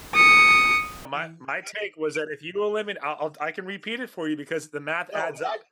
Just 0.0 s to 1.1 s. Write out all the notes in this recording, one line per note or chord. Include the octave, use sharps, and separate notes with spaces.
D#6 C#7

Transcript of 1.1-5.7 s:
My, my take was that if you eliminate, I'll, I'll, i can repeat it for you because the math no, adds that, up.